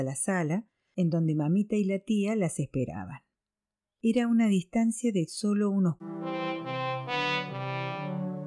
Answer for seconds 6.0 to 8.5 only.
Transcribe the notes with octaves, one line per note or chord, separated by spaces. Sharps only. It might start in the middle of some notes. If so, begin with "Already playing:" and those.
Already playing: E3 G3
C4
C3 E3 C4
D3 F#3 B3
C3 E3 G3
D3 F#3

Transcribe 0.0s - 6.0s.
la sala, en donde mamita y la tía las esperaban. Era una distancia de solo unos